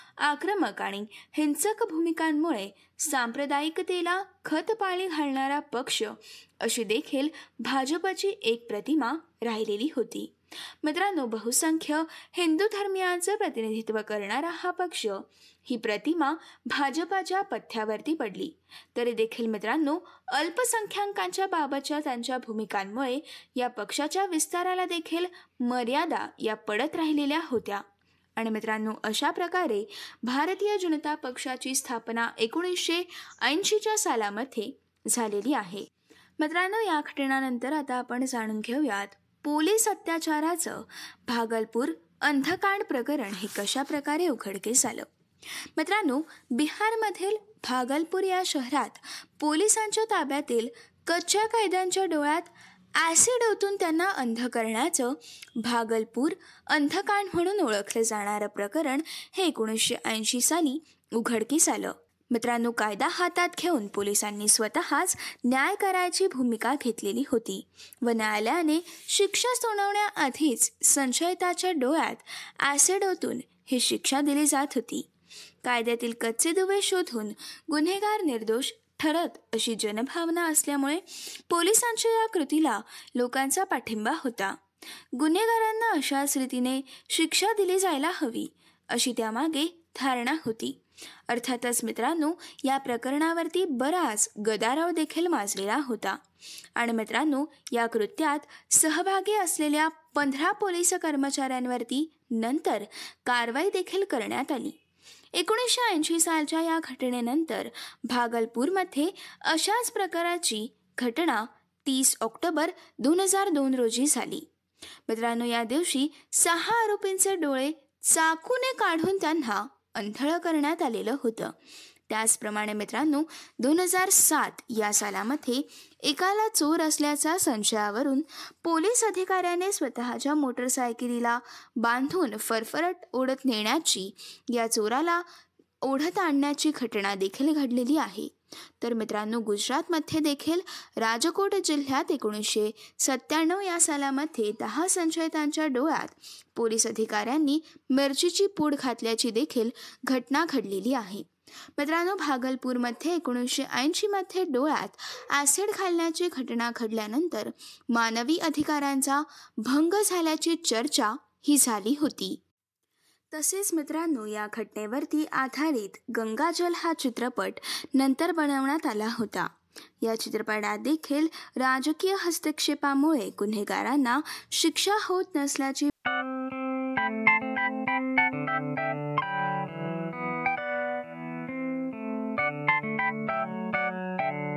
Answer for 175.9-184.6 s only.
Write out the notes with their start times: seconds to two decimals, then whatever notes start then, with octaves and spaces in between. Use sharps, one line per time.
176.06 C4 D5 F#5
176.52 C4
176.97 A3 G5 B5
177.27 A5 C6
177.42 C4
177.56 G5 B5
177.87 C4 G5 B5
178.18 F#5 A5
178.33 D3
178.47 E5 G5
178.77 D3 E5 G5
179.18 C6
179.22 F#3 G5 B5
179.68 E3
180.13 B3
180.46 G5
180.57 B3 D5 F#5
181.03 E3
181.49 C4
181.93 A3
182.38 D3 D5 F#5
182.68 A5 C6
182.83 A3
182.99 G5 B5
183.28 F#3 E5 G5
183.73 F#3 D5 F#5
184.19 D3 E5 G5